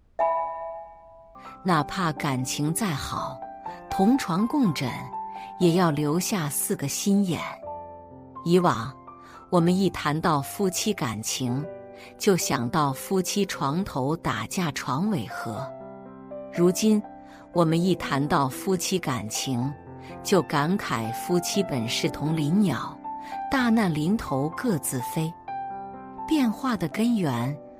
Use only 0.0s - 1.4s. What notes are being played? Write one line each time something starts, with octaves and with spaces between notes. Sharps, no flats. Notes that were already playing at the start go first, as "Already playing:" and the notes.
E5 G#5 B5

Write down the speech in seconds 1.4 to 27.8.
哪怕感情再好，同床共枕，也要留下四个心眼。以往，我们一谈到夫妻感情，就想到夫妻床头打架、床尾和；如今，我们一谈到夫妻感情，就感慨夫妻本是同林鸟，大难临头各自飞。变化的根源